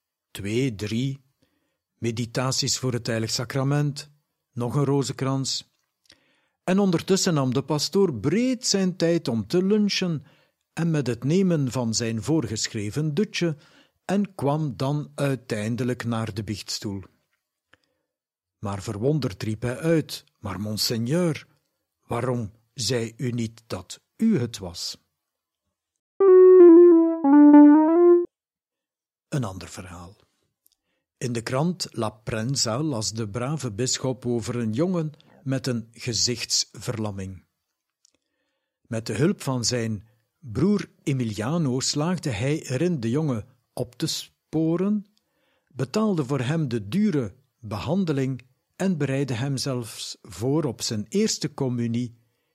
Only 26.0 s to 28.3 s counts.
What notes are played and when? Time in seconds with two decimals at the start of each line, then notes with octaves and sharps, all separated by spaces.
26.20 G4
26.28 F#4
26.60 F4
26.69 E4
26.77 F4
26.92 E4
27.24 C#4
27.33 D4
27.53 D4
27.75 D#4
27.88 E4
27.96 F4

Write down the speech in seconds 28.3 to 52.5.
Een ander verhaal. In de krant La Prensa las de brave bisschop over een jongen met een gezichtsverlamming. Met de hulp van zijn broer Emiliano slaagde hij erin de jongen op te sporen, betaalde voor hem de dure behandeling en bereidde hem zelfs voor op zijn eerste communie,